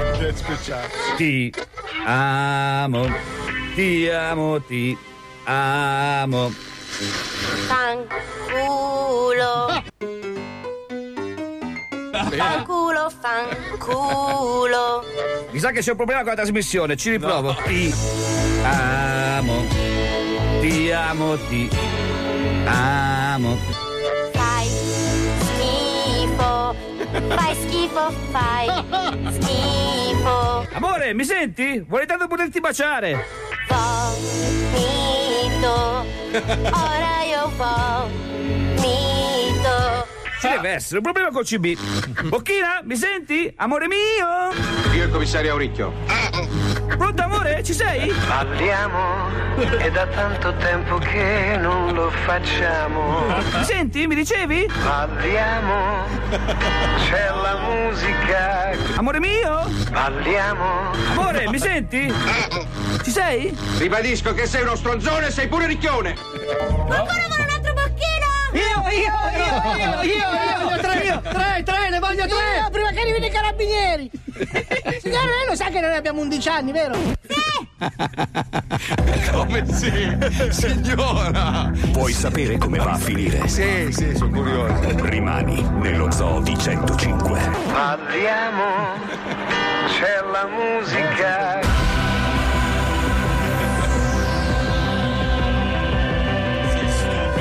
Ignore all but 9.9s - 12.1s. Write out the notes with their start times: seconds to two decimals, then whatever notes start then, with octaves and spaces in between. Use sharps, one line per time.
10.01 G#3
10.22 G3
10.36 G1
10.64 B4
10.90 B3
11.17 G2
11.37 D#4
11.62 E2
11.76 C7
11.92 C#4